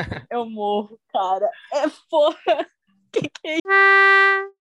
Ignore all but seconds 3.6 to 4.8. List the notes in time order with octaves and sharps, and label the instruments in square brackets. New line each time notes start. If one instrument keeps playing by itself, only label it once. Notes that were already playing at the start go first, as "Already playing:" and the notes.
[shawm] G4